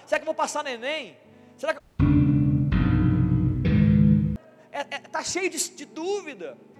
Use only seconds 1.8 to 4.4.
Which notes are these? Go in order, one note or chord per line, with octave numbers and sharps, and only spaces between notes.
E1 C#3 D4
F1 B1 G2
C#2 G#2 D#3 E3